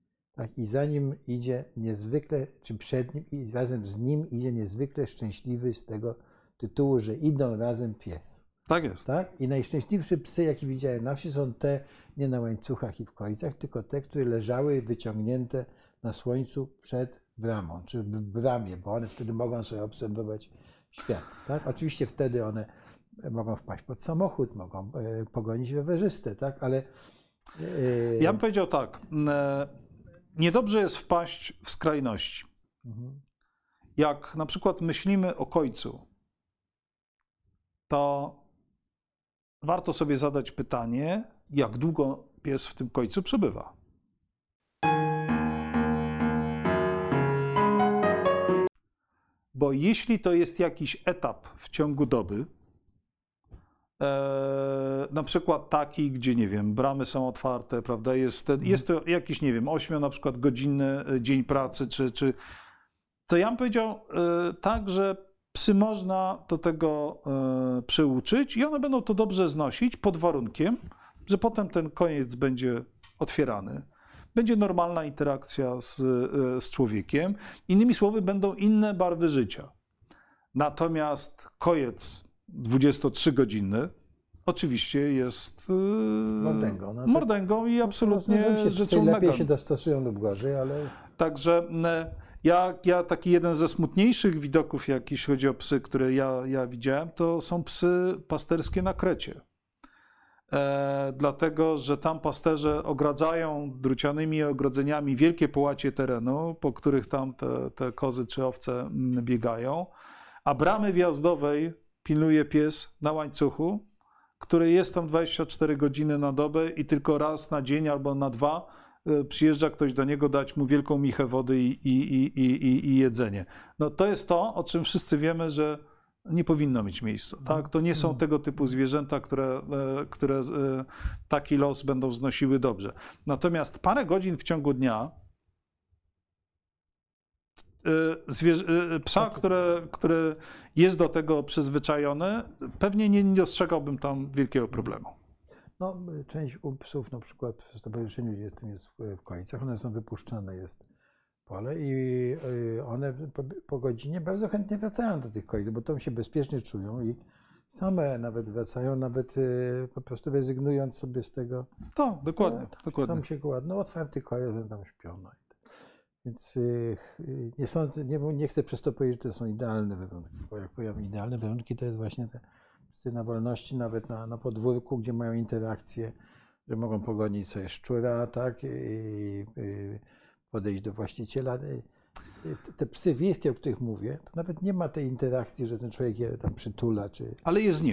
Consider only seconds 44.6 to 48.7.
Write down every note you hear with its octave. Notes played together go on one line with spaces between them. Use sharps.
D#3 G#5
D#2
D#2
D#2
F#2
C#3
G#3 B5
F#5
F#2 D#5
C#5
F#3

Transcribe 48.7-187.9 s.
Bo jeśli to jest jakiś etap w ciągu doby, e, na przykład taki, gdzie nie wiem, bramy są otwarte, prawda, jest, ten, jest to jakiś, nie wiem, ośmiu na przykład godzinny e, dzień pracy, czy, czy to ja bym powiedział e, tak, że psy można do tego przyuczyć i one będą to dobrze znosić pod warunkiem, że potem ten koniec będzie otwierany. Będzie normalna interakcja z, e, z człowiekiem. Innymi słowy, będą inne barwy życia. Natomiast koniec 23-godzinny oczywiście jest e, Mordęgą, no to- mordęgą i absolutnie psy rzeczą lepiej naganną. się dostosują lub gorzej, ale Także e, ja, ja taki jeden ze smutniejszych widoków, jak jeśli chodzi o psy, które ja, ja widziałem, to są psy pasterskie na Krecie. E, dlatego, że tam pasterze ogradzają drucianymi ogrodzeniami wielkie połacie terenu, po których tam te, te kozy czy owce mm, biegają, a bramy wjazdowej pilnuje pies na łańcuchu, który jest tam 24 godziny na dobę i tylko raz na dzień albo na dwa e, przyjeżdża ktoś do niego dać mu wielką michę wody i, i, i, i, i- i jedzenie. No to jest to, o czym wszyscy wiemy, że nie powinno mieć miejsca. Tak? To nie są tego typu zwierzęta, które, e, które e, taki los będą znosiły dobrze. Natomiast parę godzin w ciągu dnia y, psa, które, który jest do tego przyzwyczajony, pewnie nie dostrzegałbym tam wielkiego problemu. No, część u psów na przykład w stowarzyszeniu, jestem, jest w, w końcach, one są wypuszczane, jest pole i y, one po, po godzinie bardzo chętnie wracają do tych końc, bo tam się bezpiecznie czują i same nawet wracają, nawet y, po prostu rezygnując sobie z tego. Tak, dokładnie, tam, dokładnie. Tam się ładno, otwarty koje, tam śpią. No. i- Więc y, nie, sądzę, nie, nie chcę przez to powiedzieć, że to są idealne warunki, bo jak powiem idealne warunki, to jest właśnie te psy na wolności, nawet na, na podwórku, gdzie mają interakcje, że mogą pogonić sobie szczura, tak, i, i podejść do właściciela. Te- psy wiejskie, o których mówię, to nawet nie ma tej interakcji, że ten człowiek je tam przytula, czy, Ale jest z nim.